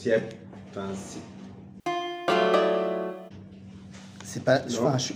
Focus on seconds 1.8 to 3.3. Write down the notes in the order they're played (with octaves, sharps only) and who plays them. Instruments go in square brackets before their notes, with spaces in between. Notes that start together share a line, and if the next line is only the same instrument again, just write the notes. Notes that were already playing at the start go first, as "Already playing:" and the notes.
[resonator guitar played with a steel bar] F4
[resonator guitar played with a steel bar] F#3 A3 F4 [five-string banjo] G3 D5 F5
[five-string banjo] E4 D5 D#5